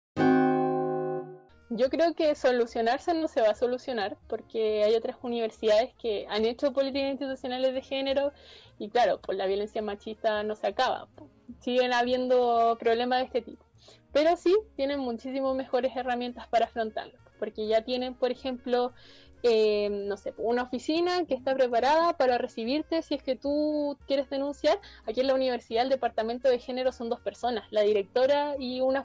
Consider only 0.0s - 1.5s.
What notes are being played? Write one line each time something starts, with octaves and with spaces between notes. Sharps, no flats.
D#3 C4 F#4 G5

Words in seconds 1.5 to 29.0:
Yo creo que solucionarse no se va a solucionar porque hay otras universidades que han hecho políticas institucionales de género y claro, pues la violencia machista no se acaba. Siguen habiendo problemas de este tipo. Pero sí tienen muchísimo mejores herramientas para afrontarlo. Porque ya tienen, por ejemplo, eh, no sé, una oficina que está preparada para recibirte si es que tú quieres denunciar. Aquí en la universidad el departamento de género son dos personas, la directora y una